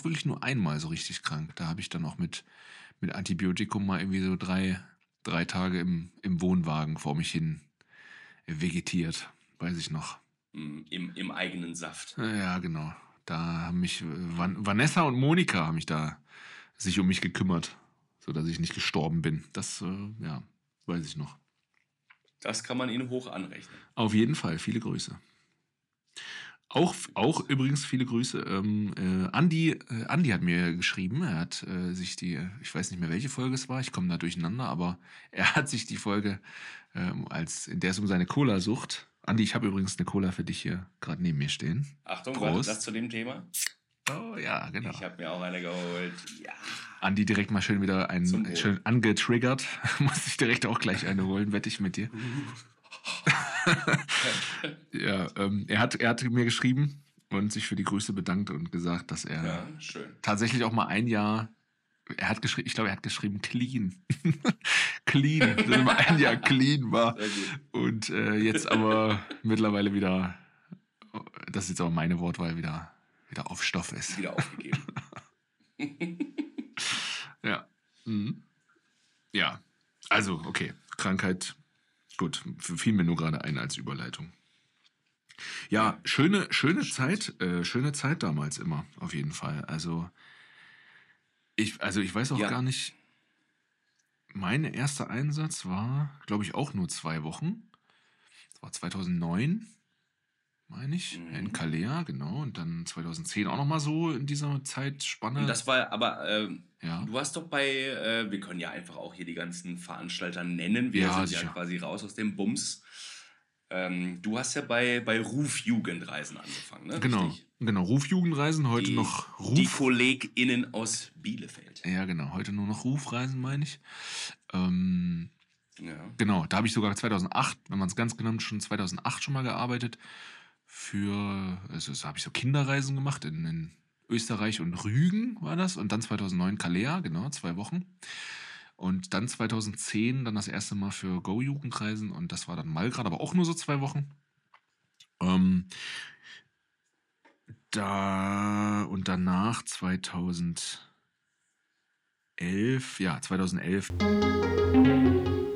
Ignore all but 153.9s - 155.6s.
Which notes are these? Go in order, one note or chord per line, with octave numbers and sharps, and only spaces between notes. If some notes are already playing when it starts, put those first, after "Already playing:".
Already playing: F2
G#3 G#4
F2 G#4
F2 A#4
G#4
F2
C4
C#3 C#4
C4
F#2 F#4
F#2 G#4